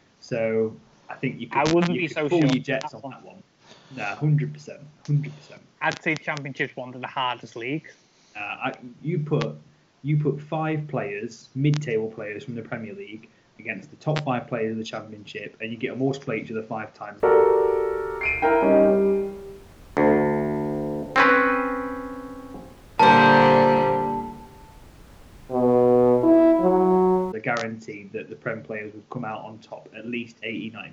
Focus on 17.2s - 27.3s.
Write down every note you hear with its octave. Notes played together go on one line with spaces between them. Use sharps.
F#4 G4 A4 A#4 D5
C7 D7 D#7
E4 A#4 G5
G3 C#4 D#4
G3
D2
C4 C#4 B4
A#2 D3 G3 A#4 C5 A5
B2
E4
F#3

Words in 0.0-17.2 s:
So I think you could, I wouldn't be so pull sure your jets on that one. Nah, hundred percent, hundred percent. I'd say championship's one of the hardest leagues. Uh, I, you put you put five players, mid-table players from the Premier League, against the top five players of the Championship, and you get them all to play each other five times.